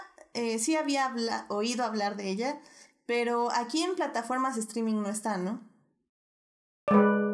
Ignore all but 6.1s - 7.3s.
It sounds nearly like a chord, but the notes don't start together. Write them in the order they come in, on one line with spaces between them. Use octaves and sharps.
D5 G#3 B4